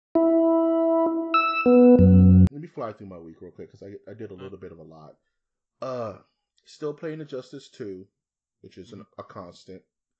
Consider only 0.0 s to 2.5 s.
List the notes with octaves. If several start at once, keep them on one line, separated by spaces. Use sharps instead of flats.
E4
E6
B3
F#2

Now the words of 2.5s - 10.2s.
let me fly through my week real quick because I I did a little bit of a lot. Uh, still playing Injustice Two, which is an, a constant.